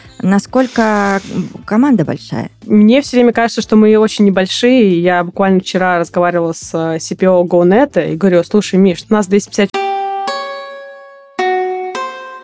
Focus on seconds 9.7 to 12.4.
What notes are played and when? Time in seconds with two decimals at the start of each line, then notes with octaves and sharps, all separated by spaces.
9.74 G4
10.27 C#5
11.39 F#4
11.95 C5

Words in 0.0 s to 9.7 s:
Насколько команда большая? Мне все время кажется, что мы очень небольшие. Я буквально вчера разговаривала с э, CPO GoNet и говорю, слушай, Миш, у нас 250